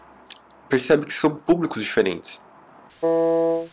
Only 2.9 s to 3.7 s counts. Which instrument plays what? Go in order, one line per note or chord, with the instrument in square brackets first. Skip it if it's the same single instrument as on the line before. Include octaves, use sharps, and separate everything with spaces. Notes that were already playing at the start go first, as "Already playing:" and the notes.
[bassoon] E3